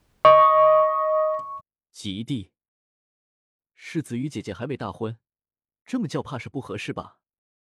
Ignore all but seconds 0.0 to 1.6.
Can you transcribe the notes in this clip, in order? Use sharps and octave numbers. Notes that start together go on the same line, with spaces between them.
D#5 C#6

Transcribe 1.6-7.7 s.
极地。世子与姐姐还未大婚，这么叫怕是不合适吧？